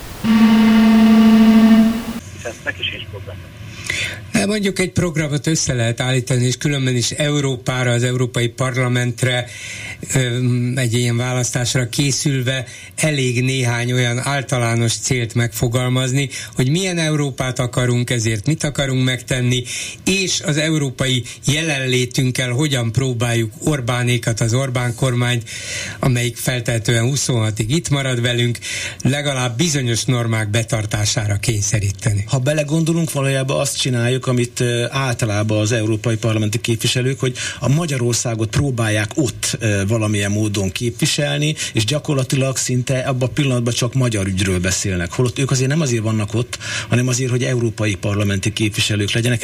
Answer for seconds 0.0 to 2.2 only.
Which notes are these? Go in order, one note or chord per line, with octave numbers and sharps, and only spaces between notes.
A3 A#3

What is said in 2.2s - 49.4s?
hiszen neki is probléma. De mondjuk egy programot össze lehet állítani, és különben is Európára, az Európai Parlamentre egy ilyen választásra készülve elég néhány olyan általános célt megfogalmazni, hogy milyen Európát akarunk, ezért mit akarunk megtenni, és az európai jelenlétünkkel hogyan próbáljuk Orbánékat, az Orbán kormányt, amelyik feltehetően 26-ig itt marad velünk, legalább bizonyos normák betartására kényszeríteni. Ha belegondolunk, valójában azt azt csináljuk, amit általában az európai parlamenti képviselők, hogy a Magyarországot próbálják ott valamilyen módon képviselni, és gyakorlatilag szinte abban a pillanatban csak magyar ügyről beszélnek. Holott ők azért nem azért vannak ott, hanem azért, hogy európai parlamenti képviselők legyenek.